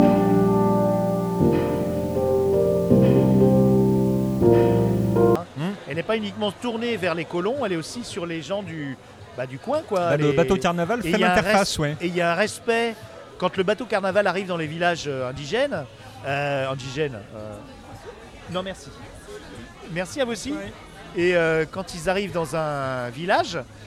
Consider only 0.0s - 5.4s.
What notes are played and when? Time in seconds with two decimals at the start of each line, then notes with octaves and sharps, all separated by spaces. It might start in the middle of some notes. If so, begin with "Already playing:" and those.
Already playing: A#1 A#2 G3 D4 G4
1.40 F1 F2 F3 A#3
2.15 G4 C5
2.53 A#4 D5
2.90 C2 C3 G3 A#3 G4 C5
3.15 D4 G4
3.40 G4 C5
4.41 C2 A#2 F3 A#3
5.16 F4 A#4